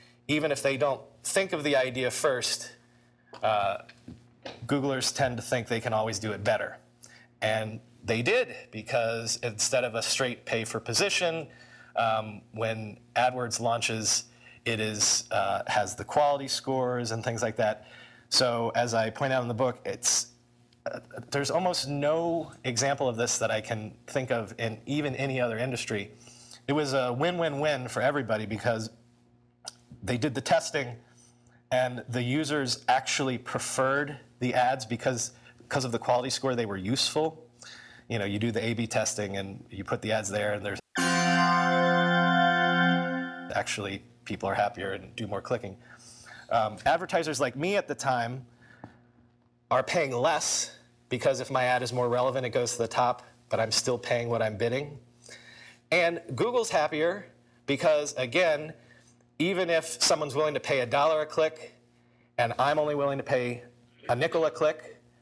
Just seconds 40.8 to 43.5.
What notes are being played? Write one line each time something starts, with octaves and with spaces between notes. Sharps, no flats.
F3 C4 F5 F#5 G6 A6